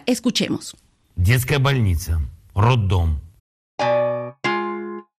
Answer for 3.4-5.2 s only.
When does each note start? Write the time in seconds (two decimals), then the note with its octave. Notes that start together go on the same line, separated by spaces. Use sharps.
3.79 B2 D5 G#5
4.44 G#3 F4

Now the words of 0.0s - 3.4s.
Escuchemos. Детская больница, роддом.